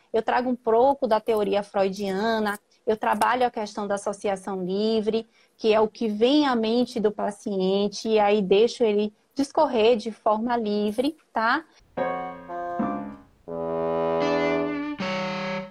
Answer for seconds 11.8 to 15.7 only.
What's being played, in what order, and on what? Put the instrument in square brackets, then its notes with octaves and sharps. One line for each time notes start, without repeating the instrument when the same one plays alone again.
[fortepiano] F2 C5 C#5 [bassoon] F#4
[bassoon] F3
[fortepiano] C#2 D4 D6
[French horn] E2
[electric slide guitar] D4
G3 C#5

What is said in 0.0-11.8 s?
Eu trago um pouco da teoria freudiana, eu trabalho a questão da associação livre, que é o que vem à mente do paciente, e aí deixo ele discorrer de forma livre, tá?